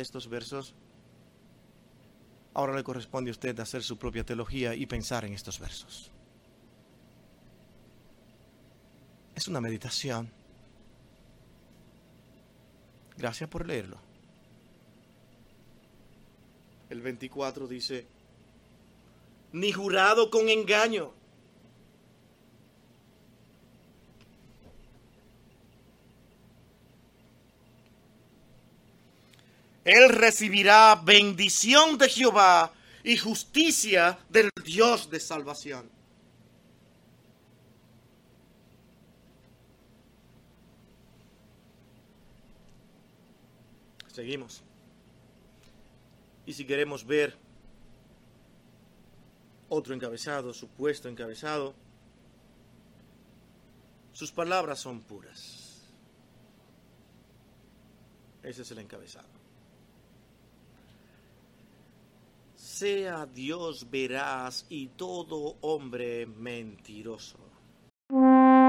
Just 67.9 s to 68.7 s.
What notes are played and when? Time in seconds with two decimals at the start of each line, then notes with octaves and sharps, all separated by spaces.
68.13 C4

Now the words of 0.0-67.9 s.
estos versos? Ahora le corresponde a usted hacer su propia teología y pensar en estos versos. Es una meditación. Gracias por leerlo. El 24 dice, ni jurado con engaño. Él recibirá bendición de Jehová y justicia del Dios de salvación. Seguimos. Y si queremos ver otro encabezado, supuesto encabezado, sus palabras son puras. Ese es el encabezado. Sea Dios veraz y todo hombre mentiroso,